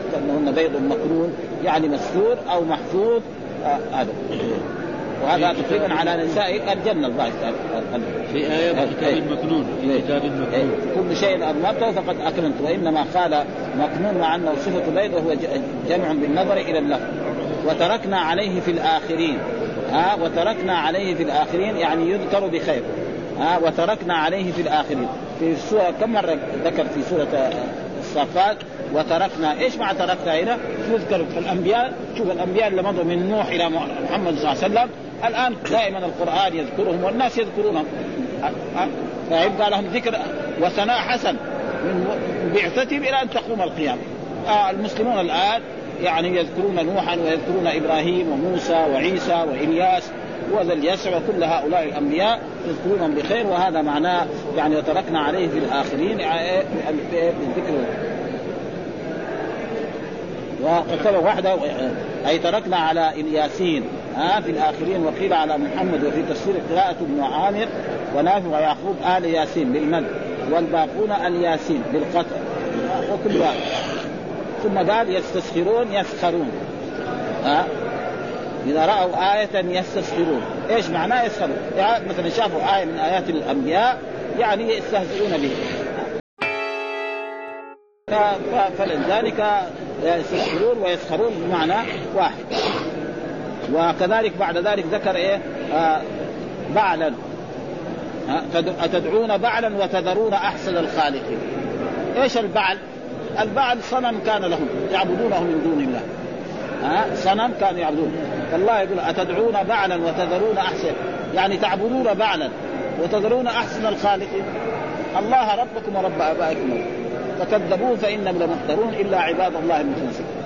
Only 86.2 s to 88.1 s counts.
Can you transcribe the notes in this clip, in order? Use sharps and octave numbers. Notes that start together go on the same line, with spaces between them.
C#4 F#4 G#4 A4 E5 D7